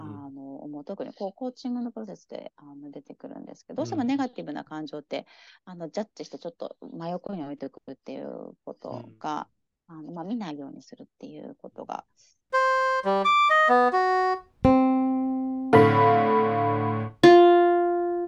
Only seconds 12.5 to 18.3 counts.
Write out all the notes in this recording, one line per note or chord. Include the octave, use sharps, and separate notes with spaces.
C5
G3
D6
D#5
B3
F#4
C4
A2 D3 F5 B5
F4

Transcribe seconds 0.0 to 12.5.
あの、思う。特にこう、コーチングのプロセスで、あの、出てくるんですけど、どうしてもネガティブな感情って、あの、ジャッジしてちょっと真横に置いておくっていうことが、あの、まあ、見ないようにするっていうことが